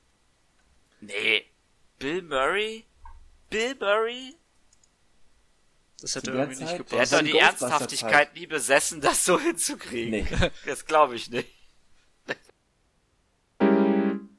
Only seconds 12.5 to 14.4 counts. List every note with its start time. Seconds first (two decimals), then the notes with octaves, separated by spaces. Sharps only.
13.60 G3 G#3 C#4 E4 G4 A#4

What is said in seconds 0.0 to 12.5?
Nee. Bill Murray? Bill Murray? Das hätte irgendwie Zeit- nicht Der hat gepasst. doch die. Ernsthaftigkeit nie besessen, das so hinzukriegen. Nee. Das glaube ich nicht.